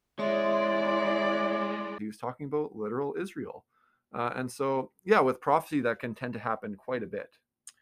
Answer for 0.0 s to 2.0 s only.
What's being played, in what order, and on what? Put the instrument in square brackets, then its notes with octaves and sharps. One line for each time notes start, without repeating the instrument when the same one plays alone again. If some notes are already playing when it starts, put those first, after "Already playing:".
[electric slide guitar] G#3 [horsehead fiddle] E4 D5 [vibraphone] C#5 E5 C6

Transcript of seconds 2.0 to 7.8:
He was talking about literal Israel. Uh, and so, yeah, with prophecy, that can tend to happen quite a bit.